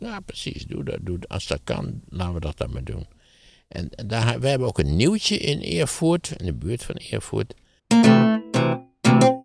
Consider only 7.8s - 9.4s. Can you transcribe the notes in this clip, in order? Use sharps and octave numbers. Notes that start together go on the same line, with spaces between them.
A#3
D2 C3 E3 A3
D2 C3 E3
D2 C3 E3 A#3
C4